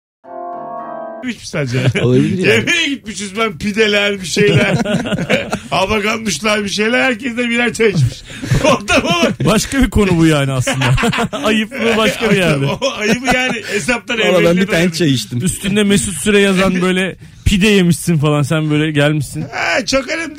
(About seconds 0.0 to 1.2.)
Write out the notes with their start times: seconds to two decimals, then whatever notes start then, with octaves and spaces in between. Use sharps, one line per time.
0.24 C3 F3 C#6
0.52 D#3 A3 A#3 C#6
0.77 C#3 E4 D#5 G5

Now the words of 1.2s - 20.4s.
mı içmiş sadece? Olabilir yani. Yemeğe gitmişiz ben pideler bir şeyler. Abaganmışlar bir şeyler. Herkes de birer çay içmiş. Ortama bak. Başka bir konu bu yani aslında. Ayıplığı başka bir yerde. O ayıbı yani hesaptan Valla ben bir tane çay içtim. Üstünde Mesut Süre yazan böyle pide yemişsin falan sen böyle gelmişsin. Ha, çok önemli